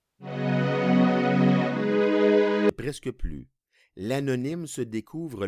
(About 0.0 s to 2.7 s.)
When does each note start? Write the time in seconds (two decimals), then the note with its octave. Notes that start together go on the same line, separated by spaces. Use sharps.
0.19 C#3 F#3 B3 F#4 D#5
1.62 G#3 D#4 G#4 B4